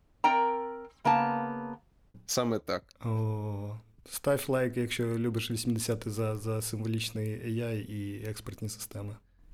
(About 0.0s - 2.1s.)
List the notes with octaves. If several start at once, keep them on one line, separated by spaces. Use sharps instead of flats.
C4 A#4 D5 G5 A#5
C#3 A#3 B3 A5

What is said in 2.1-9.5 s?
Саме так. О, став лайк, якщо любиш 80 за, за символічний AI і експертні системи.